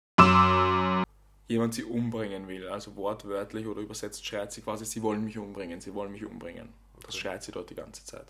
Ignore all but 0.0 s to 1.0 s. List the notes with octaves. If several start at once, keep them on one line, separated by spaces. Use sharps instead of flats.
F#2 C6 D6 E6 E7